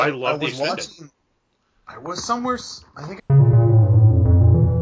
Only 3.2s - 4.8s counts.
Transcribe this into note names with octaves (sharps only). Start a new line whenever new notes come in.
C#3
A#2
A#2
A2
G2
A2
F2
F2
A#2
E3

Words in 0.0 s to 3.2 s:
I love the was extended. watching. I was somewhere. I think